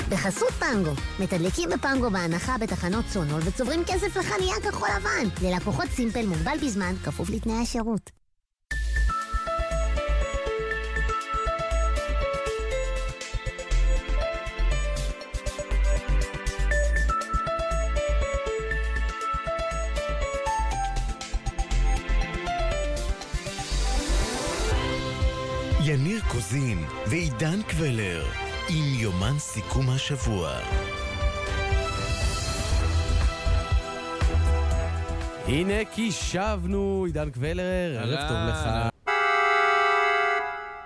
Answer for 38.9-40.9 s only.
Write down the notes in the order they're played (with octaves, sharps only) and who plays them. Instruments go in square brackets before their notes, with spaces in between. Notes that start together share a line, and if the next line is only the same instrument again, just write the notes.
[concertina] G4 G#4 F5 F#5 B5 E6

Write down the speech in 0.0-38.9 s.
בחסות פנגו, מתדלקים בפנגו בהנחה בתחנות סונול וצוברים כסף לחניה כחול לבן. ללקוחות סימפל מוגבל בזמן, כפוף לתנאי השירות. יניר קוזין ועידן קבלר עם יומן סיכום השבוע. הנה כי שבנו, עידן קבלר, ערב טוב לך.